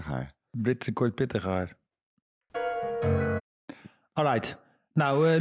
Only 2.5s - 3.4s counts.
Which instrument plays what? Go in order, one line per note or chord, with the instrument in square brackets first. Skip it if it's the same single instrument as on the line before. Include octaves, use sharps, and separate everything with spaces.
[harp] A#4 B4 C#5 F5
G#3
F#1 F#2 A3 C#5 D#5
F#6 B6 D#7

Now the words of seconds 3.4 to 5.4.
Alright. Nou, eh,